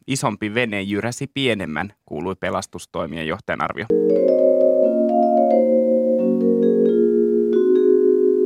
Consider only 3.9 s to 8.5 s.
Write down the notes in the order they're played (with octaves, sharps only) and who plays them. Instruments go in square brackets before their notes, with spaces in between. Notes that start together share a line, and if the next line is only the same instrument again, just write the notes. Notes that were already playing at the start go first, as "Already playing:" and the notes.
Already playing: [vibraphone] F#3 A#3 D#4 G#4 A#4
C#5
C4 F#4 C5
D#5
C#5
D#5
A#3 C#4 F4
F5
D#5
C#5
A#3 D#4 F#4 C5
F#3 A#3 C#4 F#4
A#4
G#4
A#3 F4 G#4
C4 D#4 F#4
G#4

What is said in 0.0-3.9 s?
Isompi vene jyräsi pienemmän, kuului pelastustoimien johtajan arvio.